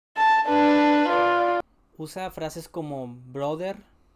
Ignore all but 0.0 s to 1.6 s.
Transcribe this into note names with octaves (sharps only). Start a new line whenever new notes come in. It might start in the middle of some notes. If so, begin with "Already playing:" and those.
A5
D4 B4
F4 D5